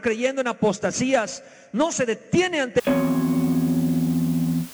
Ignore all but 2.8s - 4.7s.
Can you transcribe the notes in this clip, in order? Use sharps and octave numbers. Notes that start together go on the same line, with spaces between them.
E2 F3 F#3 C4 C#5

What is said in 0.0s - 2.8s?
creyendo en apostasías. No se detiene ante